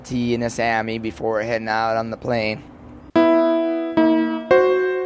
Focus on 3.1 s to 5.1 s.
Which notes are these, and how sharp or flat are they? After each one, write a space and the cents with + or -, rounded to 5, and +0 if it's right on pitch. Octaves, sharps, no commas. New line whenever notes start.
B3 +0 E4 +0
A#3 +0 E4 -45
F#4 +0 C5 +0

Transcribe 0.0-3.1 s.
tea and a Sammy before heading out on the plane.